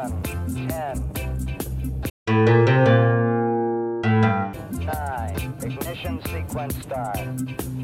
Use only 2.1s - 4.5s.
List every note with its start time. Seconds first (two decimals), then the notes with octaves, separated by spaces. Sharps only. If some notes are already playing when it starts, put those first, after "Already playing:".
2.27 A2
2.47 A#2
2.67 C3
2.86 A#2
4.03 A2
4.23 G2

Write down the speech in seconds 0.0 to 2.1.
10, 9,